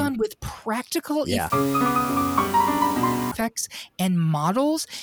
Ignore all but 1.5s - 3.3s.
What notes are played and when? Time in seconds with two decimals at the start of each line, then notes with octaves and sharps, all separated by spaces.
1.52 C#3 D6
1.74 D#6
1.81 B3
1.86 D6
1.95 D#6
2.09 F#2
2.17 D6
2.38 G3 C#6
2.54 A#5
2.60 B5
2.67 D4
2.82 B5
2.96 B2
3.03 C6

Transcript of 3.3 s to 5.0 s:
effects and models.